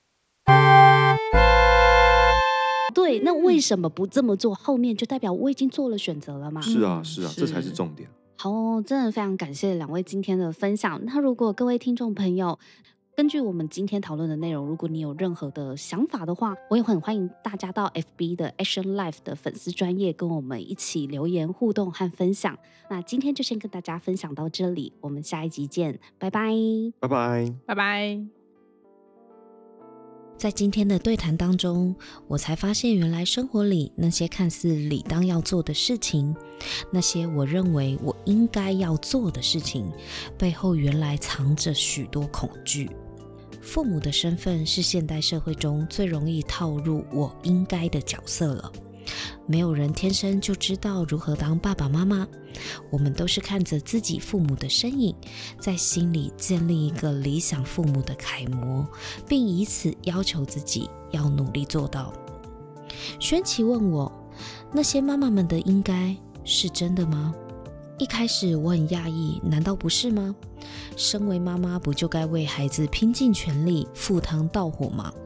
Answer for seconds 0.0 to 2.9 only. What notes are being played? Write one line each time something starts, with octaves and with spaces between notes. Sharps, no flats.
C#3 G4 A4 G5 C6
A1 B4 C5 F5 A5